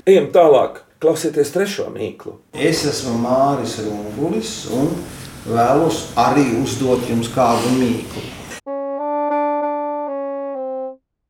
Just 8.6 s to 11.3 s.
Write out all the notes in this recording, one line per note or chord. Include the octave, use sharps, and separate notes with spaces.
C#4
D4
D4
D4
C#4
C4